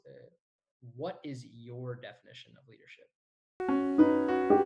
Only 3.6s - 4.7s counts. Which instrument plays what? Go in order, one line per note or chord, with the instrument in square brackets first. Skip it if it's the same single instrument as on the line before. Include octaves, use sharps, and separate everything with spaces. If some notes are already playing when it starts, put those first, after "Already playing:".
Already playing: [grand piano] F#4
C#4
[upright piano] D#4 [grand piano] B4
[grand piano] F#4
[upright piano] G4